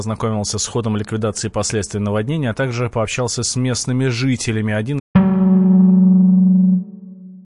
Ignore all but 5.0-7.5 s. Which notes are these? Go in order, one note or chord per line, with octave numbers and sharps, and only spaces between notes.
F#3 G#3 A3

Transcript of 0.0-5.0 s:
ознакомился с ходом ликвидации последствий наводнения, а также пообщался с местными жителями. Один